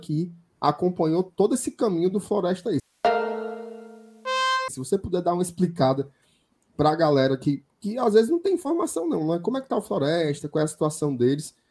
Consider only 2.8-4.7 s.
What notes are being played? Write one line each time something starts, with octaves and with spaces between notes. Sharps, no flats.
A3 A#4 F5
C5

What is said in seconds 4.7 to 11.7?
Se você puder dar uma explicada para a galera que, que às vezes não tem informação, não, né? Como é que tá o Floresta, qual é a situação deles?